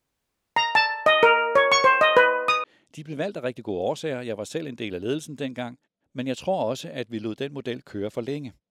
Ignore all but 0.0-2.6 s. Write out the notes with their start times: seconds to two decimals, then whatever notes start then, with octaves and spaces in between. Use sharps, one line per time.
0.56 A#5
0.75 A5
1.06 D#5
1.23 A#4
1.55 C#5
1.72 C#6
1.84 C5
2.01 D#5
2.17 B4
2.48 D#6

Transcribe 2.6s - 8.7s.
De blev valgt af rigtig gode årsager. Jeg var selv en del af ledelsen dengang, men jeg tror også, at vi lod den model køre for længe.